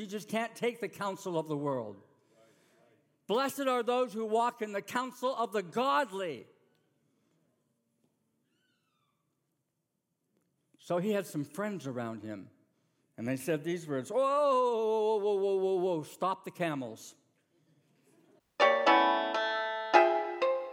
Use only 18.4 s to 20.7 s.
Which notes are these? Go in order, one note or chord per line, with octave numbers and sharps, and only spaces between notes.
A#3 G4 C#5 D5
A3 B3 C#4 E4
A3
F4 G#4 E5 G5
C5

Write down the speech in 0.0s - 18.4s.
You just can't take the counsel of the world. Blessed are those who walk in the counsel of the godly. So he had some friends around him, and they said these words Whoa, whoa, whoa, whoa, whoa, whoa, stop the camels.